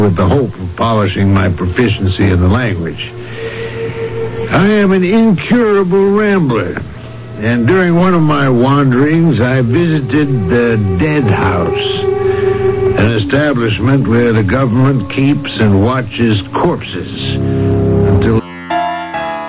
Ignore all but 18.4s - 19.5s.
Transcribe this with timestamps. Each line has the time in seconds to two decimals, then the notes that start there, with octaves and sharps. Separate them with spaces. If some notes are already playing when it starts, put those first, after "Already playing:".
Already playing: F2
18.70 E4 F5 A5
19.14 D2 E5 G#5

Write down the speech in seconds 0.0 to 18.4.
with the hope of polishing my proficiency in the language. I am an incurable rambler, and during one of my wanderings, I visited the Dead House, an establishment where the government keeps and watches corpses until